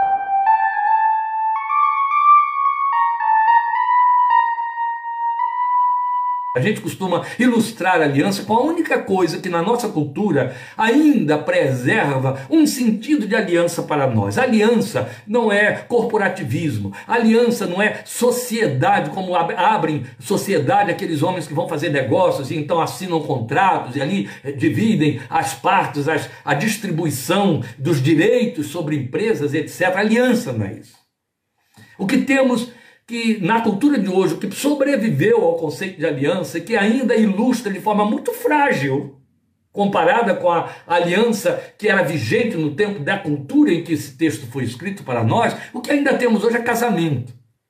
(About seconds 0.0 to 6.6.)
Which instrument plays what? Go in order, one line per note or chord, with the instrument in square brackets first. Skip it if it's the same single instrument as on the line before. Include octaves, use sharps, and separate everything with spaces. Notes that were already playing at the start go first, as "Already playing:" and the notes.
Already playing: [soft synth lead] G5
A5
A5
G#5
A5
C#6
D6
C#6
C#6
D6
C#6
C#6
A#5
A5
A#5
B5
A#5
B5